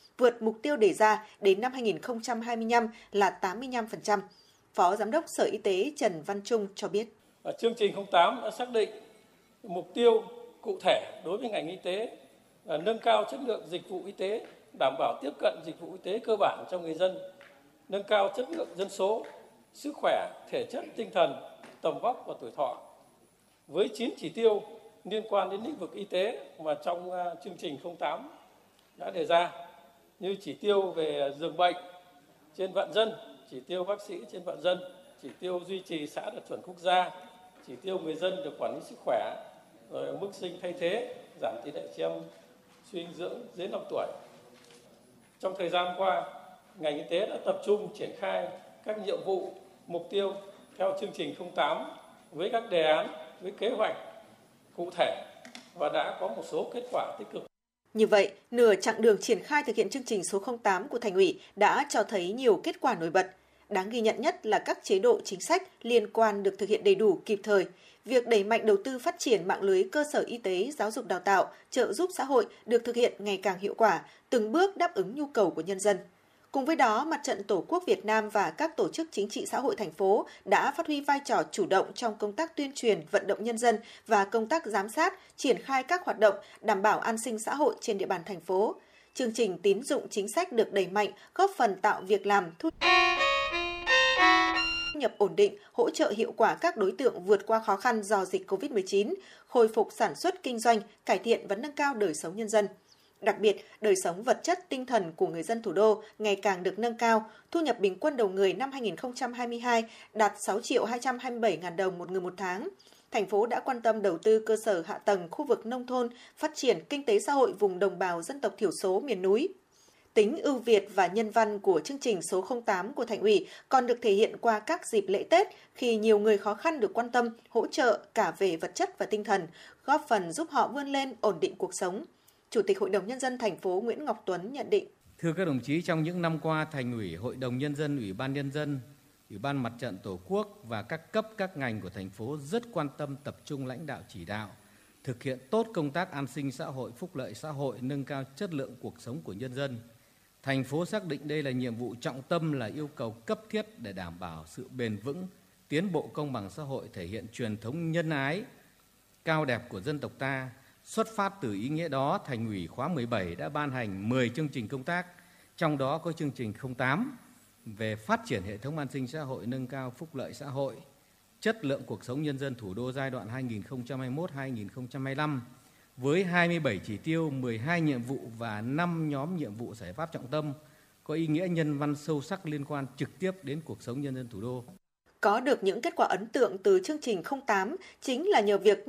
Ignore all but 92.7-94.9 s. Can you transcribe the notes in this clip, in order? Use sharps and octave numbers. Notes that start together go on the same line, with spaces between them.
F4 F#4
C#5 D#5
F4
C5 A#5
E4 F#4
F6